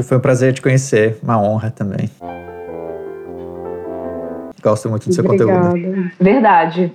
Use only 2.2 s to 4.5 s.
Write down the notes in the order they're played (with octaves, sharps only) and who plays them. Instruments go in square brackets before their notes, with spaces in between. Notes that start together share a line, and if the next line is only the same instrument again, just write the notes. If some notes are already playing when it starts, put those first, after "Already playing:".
Already playing: [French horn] F2 [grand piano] F5
[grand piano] G5
A4
[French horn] E2 [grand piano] B4
[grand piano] G4
F4
[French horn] F2 [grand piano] G4
[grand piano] G4
A4
G4
[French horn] F2 [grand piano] E4
[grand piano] C4
[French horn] E2
[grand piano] B3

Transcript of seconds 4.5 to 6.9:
Gosto muito do seu Obrigada. conteúdo. Verdade.